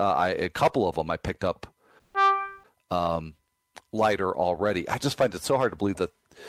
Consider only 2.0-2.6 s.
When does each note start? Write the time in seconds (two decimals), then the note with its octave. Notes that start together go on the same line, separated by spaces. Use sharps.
2.16 G4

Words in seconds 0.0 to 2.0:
uh, I, a couple of them I picked up